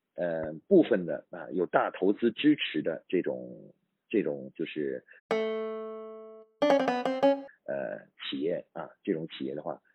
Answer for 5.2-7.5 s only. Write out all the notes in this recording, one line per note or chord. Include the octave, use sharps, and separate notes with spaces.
A3
D4
C#4
C4
B3
C4
C#4